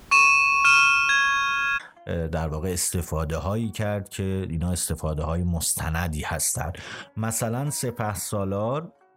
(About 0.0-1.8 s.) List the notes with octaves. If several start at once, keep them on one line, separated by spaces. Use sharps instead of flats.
C#6 D#7 E7
F6 D#7 E7
G#6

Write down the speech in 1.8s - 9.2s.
در واقع استفاده هایی کرد که اینا استفاده های مستندی هستند مثلا سپه سالار